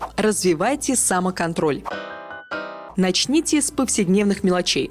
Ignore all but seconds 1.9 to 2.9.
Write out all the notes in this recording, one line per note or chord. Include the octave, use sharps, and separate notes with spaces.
E3 G3 C4 D#4 F#6
G6
F#6
E3 G3 C4 D#4 F6